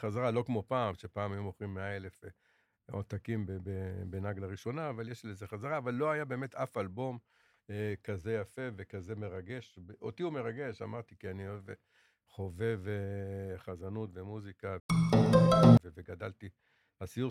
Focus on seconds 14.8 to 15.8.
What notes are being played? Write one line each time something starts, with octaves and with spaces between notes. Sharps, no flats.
C#6
A2
C5
E5
A#2